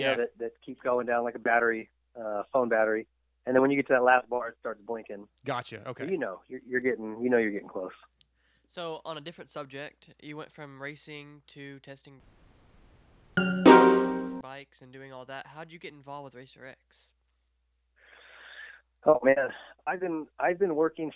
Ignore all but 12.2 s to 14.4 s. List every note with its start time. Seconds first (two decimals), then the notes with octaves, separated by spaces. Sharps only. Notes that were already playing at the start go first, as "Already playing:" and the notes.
13.37 F#3 F6
13.66 C4 D#4 F#4 G4 A#4 C5